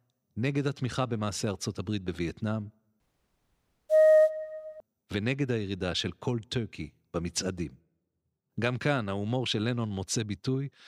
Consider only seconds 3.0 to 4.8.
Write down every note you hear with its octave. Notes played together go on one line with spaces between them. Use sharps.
D#5